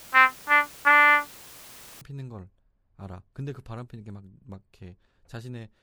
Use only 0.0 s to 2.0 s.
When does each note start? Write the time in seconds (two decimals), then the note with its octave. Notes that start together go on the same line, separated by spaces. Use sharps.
0.14 C4
0.49 D4
0.86 D4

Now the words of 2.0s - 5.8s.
피는 걸 알아. 근데 그 바람 피는 게막막 이렇게 자신의